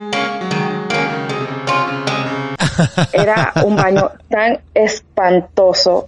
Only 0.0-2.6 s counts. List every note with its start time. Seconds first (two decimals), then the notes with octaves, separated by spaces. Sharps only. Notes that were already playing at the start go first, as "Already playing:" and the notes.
Already playing: G#3
0.13 A#3 C#4
0.41 F#3
0.51 D#3 G#3
0.70 F#3
0.90 D#3 A#3 C#4
1.10 C#3
1.29 C3 G#3
1.41 C3
1.48 C#3
1.67 C3 C#4 F4
1.87 C#3
2.07 C3 G#3
2.26 C#3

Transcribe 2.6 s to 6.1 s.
Era un baño tan espantoso.